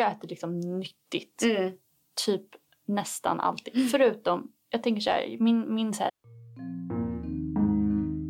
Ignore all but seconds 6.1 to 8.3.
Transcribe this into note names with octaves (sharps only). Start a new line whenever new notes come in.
A#2
F3 C4
D#2 A#2
D#3 C4 D#4
D#2 G#2
D#3 C4 D#4